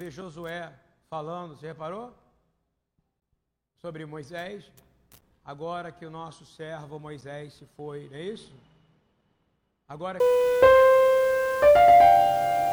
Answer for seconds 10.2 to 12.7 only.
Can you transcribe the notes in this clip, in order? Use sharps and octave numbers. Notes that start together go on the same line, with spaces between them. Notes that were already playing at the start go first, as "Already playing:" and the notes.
Already playing: B4
C5
D5
F5
F5
G5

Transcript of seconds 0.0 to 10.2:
vê Josué falando, você reparou? Sobre Moisés agora que o nosso servo Moisés se foi, não é isso? Agora